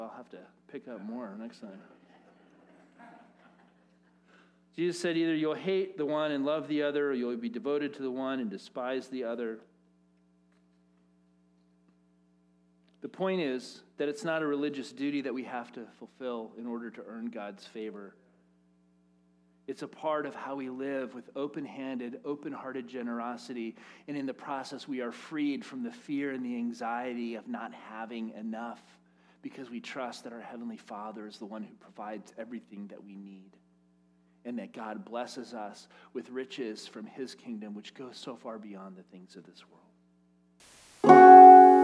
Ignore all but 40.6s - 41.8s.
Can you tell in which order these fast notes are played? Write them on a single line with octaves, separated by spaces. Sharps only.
G#4 C#4 F#4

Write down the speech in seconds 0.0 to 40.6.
I'll have to pick up more next time. Jesus said either you'll hate the one and love the other, or you'll be devoted to the one and despise the other. The point is that it's not a religious duty that we have to fulfill in order to earn God's favor. It's a part of how we live with open handed, open hearted generosity. And in the process, we are freed from the fear and the anxiety of not having enough because we trust that our Heavenly Father is the one who provides everything that we need and that God blesses us with riches from his kingdom, which goes so far beyond the things of this world.